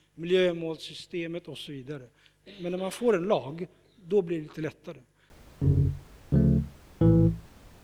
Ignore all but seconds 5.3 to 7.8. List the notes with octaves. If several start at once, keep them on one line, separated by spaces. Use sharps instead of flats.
G1 F2 C#3
D2 C#3 F3 A3
A#1 A2 E3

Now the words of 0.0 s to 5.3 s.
miljömålssystemet och så vidare. Men när man får en lag, då blir det lite lättare.